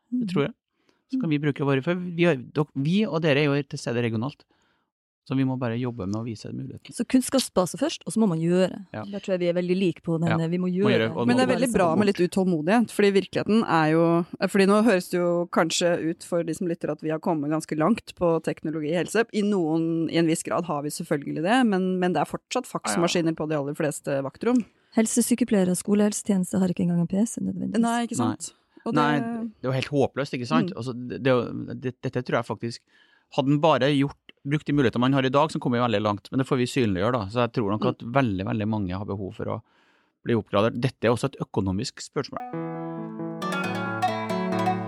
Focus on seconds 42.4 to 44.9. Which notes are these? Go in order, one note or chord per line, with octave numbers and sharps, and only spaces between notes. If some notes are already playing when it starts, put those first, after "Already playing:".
Already playing: B3
E3
E4
A3
E3
F#3 D4
C#4
A2 B3
C#4
A2
F#4
A3 E4
F#3 E4
A2 F#4
E4
F#4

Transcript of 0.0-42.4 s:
Det tror jeg. Så kan vi bruke våre For vi, har- vi og dere er jo til stede regionalt. Så vi må bare jobbe med å vise mulighetene. Så kunnskapsbase først, og så må man gjøre. Ja. Der tror jeg vi er veldig like på den. Ja, Vi må gjøre. gjøre, Men det er veldig bra med litt utålmodighet, fordi virkeligheten er jo Fordi nå høres det jo kanskje ut for de som lytter at vi har kommet ganske langt på teknologi i helse. I noen, i en viss grad har vi selvfølgelig det, men, men det er fortsatt faksmaskiner på de aller fleste vaktrom. Helsesykepleiere og skolehelsetjeneste har ikke engang en PC nødvendigvis. Nei, ikke sant? Og det, Nei, det er jo helt håpløst, ikke sant? Mm. Altså, det, det, det, dette tror jeg faktisk Hadde en bare gjort, brukt de mulighetene man har i dag, som kommer veldig langt. Men det får vi synliggjøre, da. Så jeg tror nok at veldig, veldig mange har behov for å bli oppgradert. Dette er også et økonomisk spørsmål.